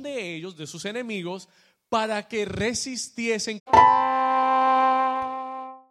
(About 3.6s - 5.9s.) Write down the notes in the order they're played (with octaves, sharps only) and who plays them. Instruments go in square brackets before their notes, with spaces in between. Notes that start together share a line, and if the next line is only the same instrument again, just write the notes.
[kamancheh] C4 [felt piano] A5 B5